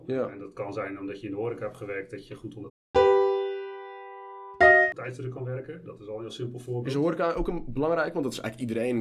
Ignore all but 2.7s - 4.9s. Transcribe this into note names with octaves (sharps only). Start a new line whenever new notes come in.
G4 B4
F#4 D#5 F5 A#6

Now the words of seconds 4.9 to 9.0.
tijdsdruk kan werken. Dat is al een heel simpel voorbeeld. Is de horeca ook een belangrijk? Want dat is eigenlijk iedereen.